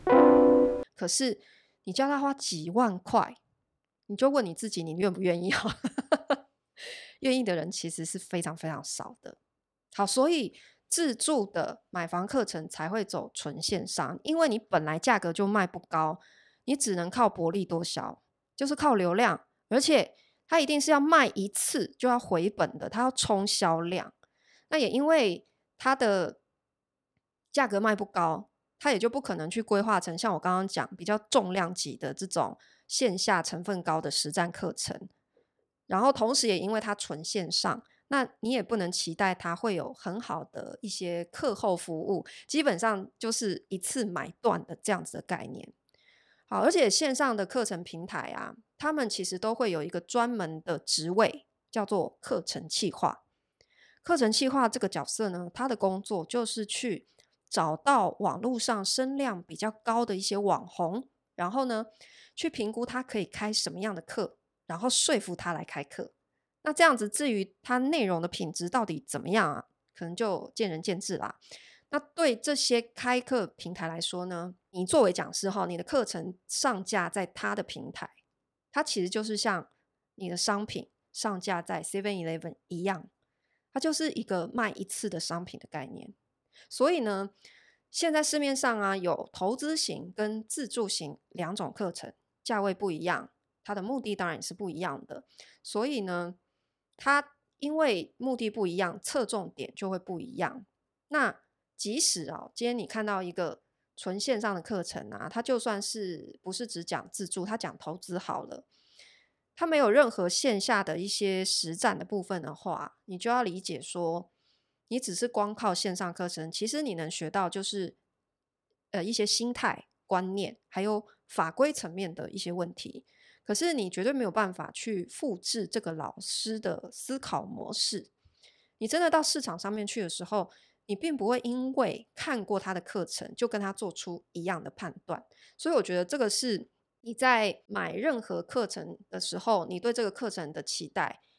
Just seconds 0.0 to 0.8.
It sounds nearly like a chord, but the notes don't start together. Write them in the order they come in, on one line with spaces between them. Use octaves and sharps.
F#4 B4 C4 F4 D4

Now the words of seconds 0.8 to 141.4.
可是你叫他花几万块，你就问你自己，你愿不愿意哈？愿意的人其实是非常非常少的。好，所以自住的买房课程才会走纯线上，因为你本来价格就卖不高，你只能靠薄利多销，就是靠流量，而且它一定是要卖一次就要回本的，它要冲销量。那也因为它的价格卖不高，它也就不可能去规划成像我刚刚讲比较重量级的这种线下成分高的实战课程。然后，同时也因为它纯线上，那你也不能期待它会有很好的一些课后服务，基本上就是一次买断的这样子的概念。好，而且线上的课程平台啊，他们其实都会有一个专门的职位，叫做课程企划。课程企划这个角色呢，他的工作就是去找到网络上声量比较高的一些网红，然后呢，去评估他可以开什么样的课。然后说服他来开课，那这样子至于他内容的品质到底怎么样啊？可能就见仁见智啦。那对这些开课平台来说呢，你作为讲师哈，你的课程上架在他的平台，它其实就是像 你的商品上架在 Seven Eleven 一样，它就是一个卖一次的商品的概念。所以呢，现在市面上啊有投资型跟自助型两种课程，价位不一样。它的目的当然也是不一样的，所以呢，它因为目的不一样，侧重点就会不一样。那即使啊，今天你看到一个纯线上的课程啊，它就算是不是只讲自助，它讲投资好了，它没有任何线下的一些实战的部分的话，你就要理解说，你只是光靠线上课程，其实你能学到就是呃一些心态观念，还有法规层面的一些问题。可是你绝对没有办法去复制这个老师的思考模式。你真的到市场上面去的时候，你并不会因为看过他的课程就跟他做出一样的判断。所以我觉得这个是你在买任何课程的时候，你对这个课程的期待